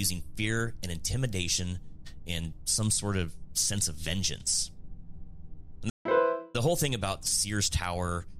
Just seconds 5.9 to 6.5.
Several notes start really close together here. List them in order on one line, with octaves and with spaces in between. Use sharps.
E4 C5 B4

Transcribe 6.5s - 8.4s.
the whole thing about Sears Tower